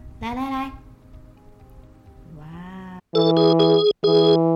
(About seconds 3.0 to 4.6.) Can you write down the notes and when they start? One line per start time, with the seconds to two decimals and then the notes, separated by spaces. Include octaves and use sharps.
3.14 E3 A4
3.37 G#4
3.59 G#4
4.04 E3 G#4